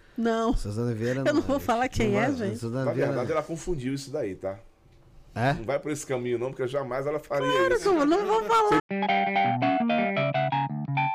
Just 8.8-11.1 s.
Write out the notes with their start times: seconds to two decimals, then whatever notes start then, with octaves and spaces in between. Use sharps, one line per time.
8.91 G3
9.02 G#5
9.09 G3 F5 G5
9.27 G3
9.36 F5 G5
9.44 B2
9.62 C#4 E5 F#5
9.80 A#3
9.89 D#5 F5
9.98 G3
10.17 C#3 D5 E5
10.34 C#3 E5 F#5
10.52 C#3 G#5 A#5
10.70 D2
10.88 C#3
10.97 G5 A5